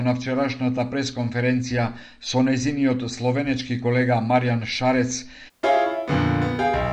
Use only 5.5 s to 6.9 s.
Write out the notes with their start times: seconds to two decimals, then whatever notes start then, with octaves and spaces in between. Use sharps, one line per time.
5.63 E4 F4 G#4 C#5
5.86 E4
6.08 F2 A#2 D3 B3
6.42 B3
6.59 G#4 F5 G5
6.73 B1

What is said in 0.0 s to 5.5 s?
на вчерашната пресконференција со незиниот словенечки колега Маријан Шарец